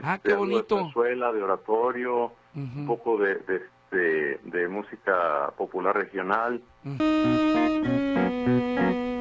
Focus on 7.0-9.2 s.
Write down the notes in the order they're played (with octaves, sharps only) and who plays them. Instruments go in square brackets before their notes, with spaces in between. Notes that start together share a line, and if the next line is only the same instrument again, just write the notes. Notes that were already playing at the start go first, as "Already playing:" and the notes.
Already playing: [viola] D#4
[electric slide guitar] B2
A#3 F4
[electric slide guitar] B2 [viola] C#4
[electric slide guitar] F#3 A#3 C#4 [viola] B3
[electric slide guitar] B2
F#3 A#3 C#4